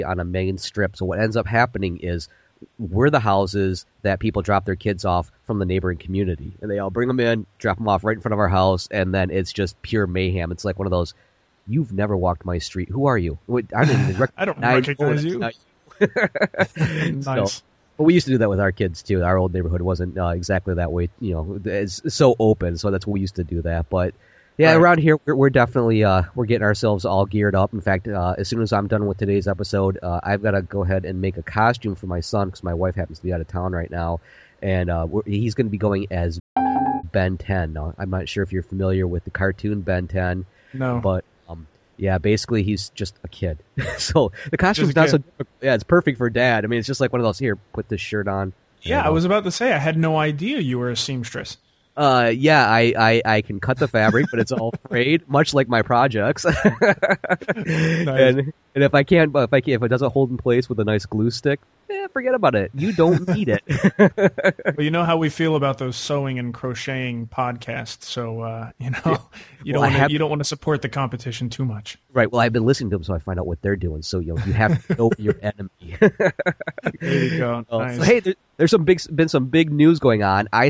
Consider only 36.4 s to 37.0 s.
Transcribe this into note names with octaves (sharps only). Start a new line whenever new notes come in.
F2 G5
G#5
C#3 G5
G#5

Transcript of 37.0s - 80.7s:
Ben 10. Now, I'm not sure if you're familiar with the cartoon Ben 10. No, but um, yeah, basically he's just a kid. so the costume's not so yeah, it's perfect for dad. I mean, it's just like one of those here, put this shirt on. Yeah, I was about to say I had no idea you were a seamstress. Uh, yeah, I, I, I can cut the fabric, but it's all frayed, much like my projects. nice. And and if I can't, if I can, if it doesn't hold in place with a nice glue stick, eh, forget about it. You don't need it. well, you know how we feel about those sewing and crocheting podcasts, so uh, you know you don't well, wanna, have, you don't want to support the competition too much. Right. Well, I've been listening to them, so I find out what they're doing. So you know, you have to know your enemy. there you go. Nice. So, hey, there, there's some big been some big news going on. I